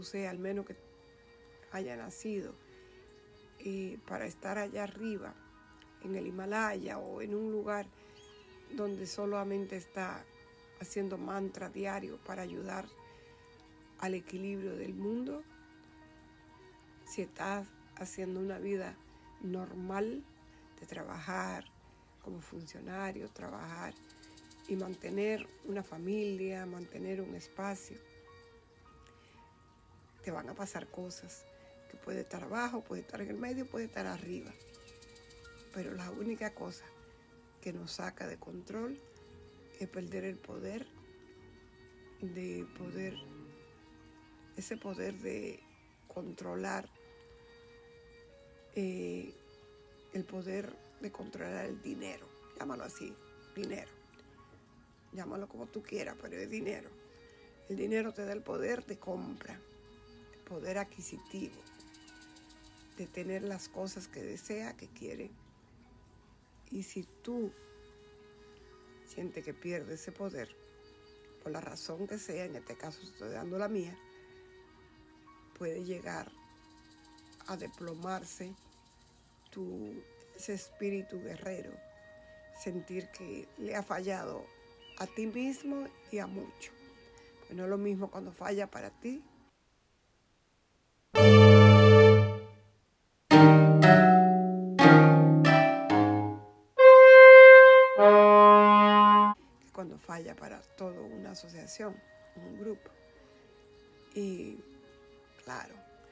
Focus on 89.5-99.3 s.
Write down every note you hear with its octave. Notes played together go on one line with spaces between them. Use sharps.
G#2 A4 D5
D#3 G3 D#4
F#3 E5
D#3 F3 C#4
D5 E5 G5 B5
G#2
C5
G#3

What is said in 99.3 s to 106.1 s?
que cuando falla para toda una asociación, un grupo. Y claro,